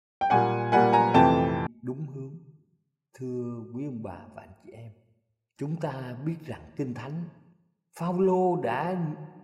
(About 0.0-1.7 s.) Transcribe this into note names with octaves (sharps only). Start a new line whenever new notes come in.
G5
A#2 G3 A#3 F#5 G#5
A#2 G3 A#3 F#5 G#5
G#5 A#5
F2 C3 E3 A3 G5 A5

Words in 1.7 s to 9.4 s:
đúng hướng. Thưa quý ông bà và anh chị em, Chúng ta biết rằng Kinh Thánh, Phaolô đã